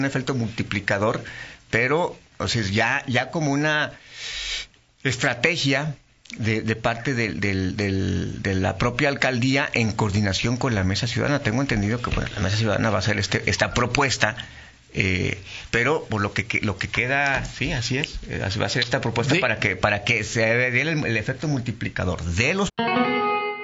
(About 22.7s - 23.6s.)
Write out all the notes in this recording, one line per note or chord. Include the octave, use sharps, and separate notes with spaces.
A#3
F#4
B3
G#4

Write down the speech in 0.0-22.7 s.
un efecto multiplicador, pero o sea, ya ya como una estrategia de, de parte de la propia alcaldía en coordinación con la mesa ciudadana. Tengo entendido que bueno, la mesa ciudadana va a hacer este, esta propuesta, eh, pero por lo que, lo que queda, sí, así es, eh, así va a ser esta propuesta De- para que para que se dé el, el efecto multiplicador de los